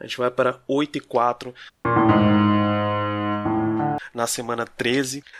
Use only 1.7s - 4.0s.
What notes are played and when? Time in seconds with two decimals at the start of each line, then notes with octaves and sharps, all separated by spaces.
1.85 A#2
1.96 A2
2.09 G#2
3.45 A2
3.79 D3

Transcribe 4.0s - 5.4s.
na semana 13.